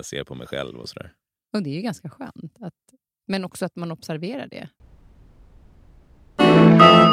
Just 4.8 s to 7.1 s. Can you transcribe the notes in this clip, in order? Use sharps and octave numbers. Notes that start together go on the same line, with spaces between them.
F1 E3 A3 D4 F#4
F2 E5 D#6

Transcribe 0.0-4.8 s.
ser på mig själv och sådär. Och det är ju ganska skönt. Att, men också att man observerar det.